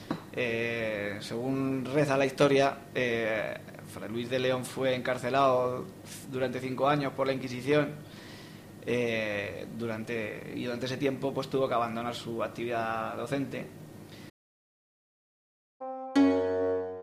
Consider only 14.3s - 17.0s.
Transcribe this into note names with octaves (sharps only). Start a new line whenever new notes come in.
C4
F#2 C#4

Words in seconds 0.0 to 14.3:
eh, según reza la historia, eh, Luis de León fue encarcelado durante cinco años por la Inquisición eh, durante, y durante ese tiempo pues tuvo que abandonar su actividad docente.